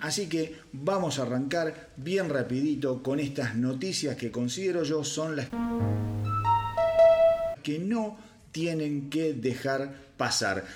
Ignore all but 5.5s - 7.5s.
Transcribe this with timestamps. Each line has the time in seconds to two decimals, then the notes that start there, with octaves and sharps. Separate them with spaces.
5.53 A#3
5.80 G#2
6.25 E6
6.45 A#5
6.77 E5
6.99 E5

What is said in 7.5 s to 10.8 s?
que no tienen que dejar pasar.